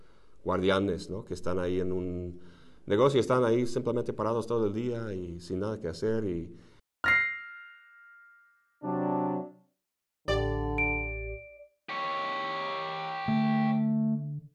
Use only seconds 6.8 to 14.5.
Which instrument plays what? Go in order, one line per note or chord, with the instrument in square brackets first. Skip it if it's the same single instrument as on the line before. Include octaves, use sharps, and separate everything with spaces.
[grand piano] F6 A#6 C7
[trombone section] C3 F#3 D4
[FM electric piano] A1 G4 [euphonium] D3 [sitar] D5
[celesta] D7
[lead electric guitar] G4 C#5
[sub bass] D3 [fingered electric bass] A3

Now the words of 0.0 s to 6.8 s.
guardianes, ¿no? que están ahí en un negocio, están ahí simplemente parados todo el día y sin nada que hacer y,